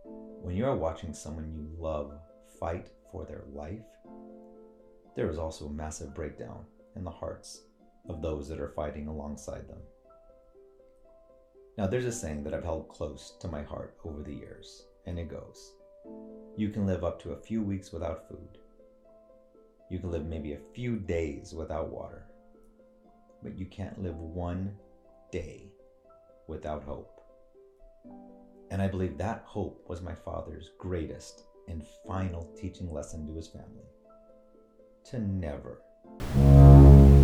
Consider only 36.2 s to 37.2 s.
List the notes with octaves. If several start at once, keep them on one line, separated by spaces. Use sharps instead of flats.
C#2